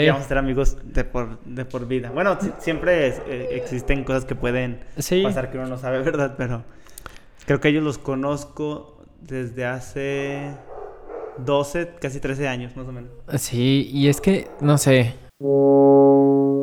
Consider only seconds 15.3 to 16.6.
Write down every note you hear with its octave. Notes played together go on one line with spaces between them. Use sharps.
C#3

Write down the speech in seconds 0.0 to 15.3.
que vamos a ser amigos de por, de por vida. Bueno, siempre es- eh, existen cosas que pueden Sí. pasar que uno no sabe, ¿verdad? Pero creo que ellos los conozco desde hace 12, casi 13 años, más o menos. Sí, y es que, no sé,